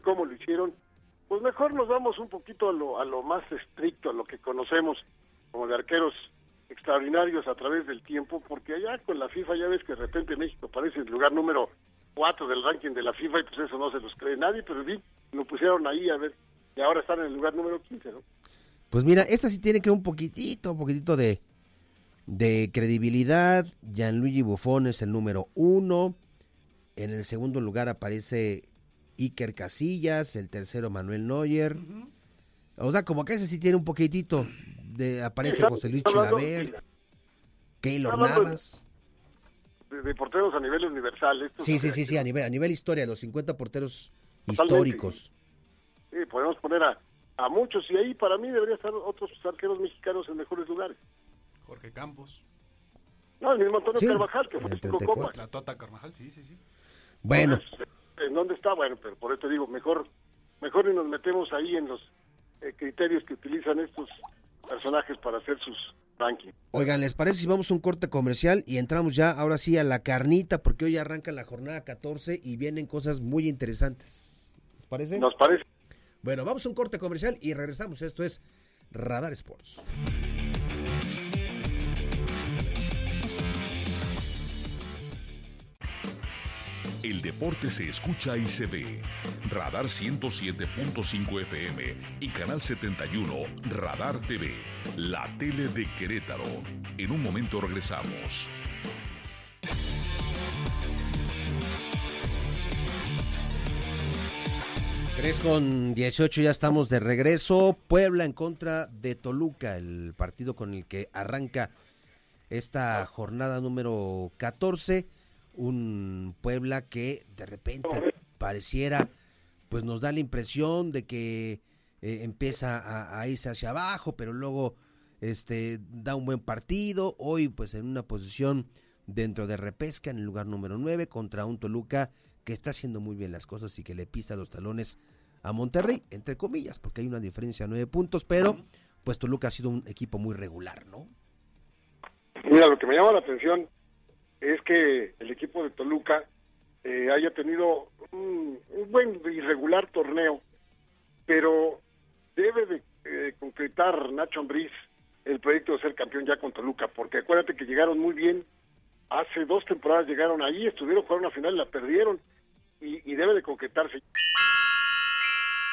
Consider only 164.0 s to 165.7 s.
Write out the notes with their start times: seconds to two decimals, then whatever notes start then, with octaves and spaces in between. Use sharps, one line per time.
164.15 A6 A#6 D#7 F7 F#7
164.35 C#6 E6 F6 G#6 C7 E7
165.21 C7 D7 E7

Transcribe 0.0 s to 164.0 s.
cómo lo hicieron, pues mejor nos vamos un poquito a lo, a lo más estricto, a lo que conocemos como de arqueros extraordinarios a través del tiempo, porque allá con la FIFA ya ves que de repente México aparece en el lugar número 4 del ranking de la FIFA y pues eso no se los cree nadie, pero sí, lo pusieron ahí a ver, y ahora están en el lugar número 15, ¿no? Pues mira, esta sí tiene que un poquitito, un poquitito de, de credibilidad. Gianluigi Buffon es el número uno. En el segundo lugar aparece Iker Casillas, el tercero Manuel Neuer. O sea, como que ese sí tiene un poquitito de aparece José Luis Chilabert, Keylor Navas. De, porteros a nivel universal. Sí, sí, sí, sí, a nivel, a nivel historia, los 50 porteros históricos. Sí, podemos poner a, a muchos y ahí para mí debería estar otros arqueros mexicanos en mejores lugares. Jorge Campos. No, el mismo Antonio Carvajal, que fue cinco copas. La Tota Carvajal, sí, sí, sí. Bueno. ¿En dónde está? Bueno, pero por eso te digo, mejor, mejor ni nos metemos ahí en los eh, criterios que utilizan estos personajes para hacer sus rankings. Oigan, ¿les parece si vamos a un corte comercial y entramos ya ahora sí a la carnita? Porque hoy arranca la jornada 14 y vienen cosas muy interesantes. ¿Les parece? Nos parece. Bueno, vamos a un corte comercial y regresamos. Esto es Radar Sports. El deporte se escucha y se ve. Radar 107.5 FM y Canal 71 Radar TV, la tele de Querétaro. En un momento regresamos. 3 con 18 ya estamos de regreso. Puebla en contra de Toluca, el partido con el que arranca esta jornada número 14 un Puebla que de repente pareciera, pues nos da la impresión de que eh, empieza a, irse hacia abajo, pero luego este da un buen partido. Hoy, pues en una posición dentro de repesca en el lugar número 9 contra un Toluca que está haciendo muy bien las cosas y que le pisa los talones a Monterrey, entre comillas, porque hay una diferencia de nueve puntos, pero pues Toluca ha sido un equipo muy regular, ¿no? Mira, lo que me llama la atención es que el equipo de Toluca eh, haya tenido un, buen irregular torneo, pero debe de eh, concretar Nacho Ambriz el proyecto de ser campeón ya con Toluca, porque acuérdate que llegaron muy bien, hace dos temporadas llegaron ahí, estuvieron jugando una final y la perdieron, y, y debe de concretarse